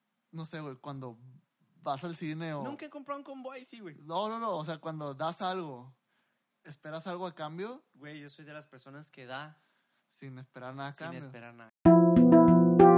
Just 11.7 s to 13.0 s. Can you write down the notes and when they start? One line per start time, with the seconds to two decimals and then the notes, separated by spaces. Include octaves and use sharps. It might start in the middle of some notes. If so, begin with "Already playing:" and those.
11.85 F3 E4
12.16 B3
12.32 E4
12.48 F3
12.79 F4 G4